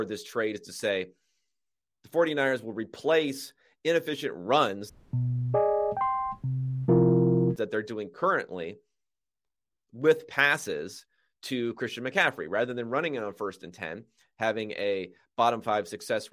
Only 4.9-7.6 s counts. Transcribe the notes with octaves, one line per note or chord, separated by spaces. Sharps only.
B2
G#4 D5 D#5 G#5
G5 C6
C3
C3 F3 C4 E4 F4 A#4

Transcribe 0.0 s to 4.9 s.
this trade is to say the 49ers will replace inefficient runs